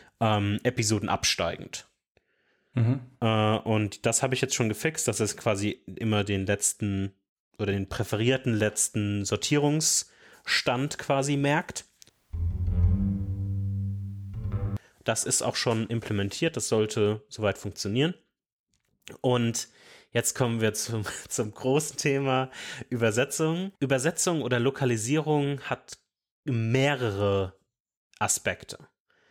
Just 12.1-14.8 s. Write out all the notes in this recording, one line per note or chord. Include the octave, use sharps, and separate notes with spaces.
E2
F#2
F2
G2
A2
F#2
G2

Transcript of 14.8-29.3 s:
Das ist auch schon implementiert, das sollte soweit funktionieren. Und jetzt kommen wir zum, zum großen Thema Übersetzung. Übersetzung oder Lokalisierung hat mehrere Aspekte.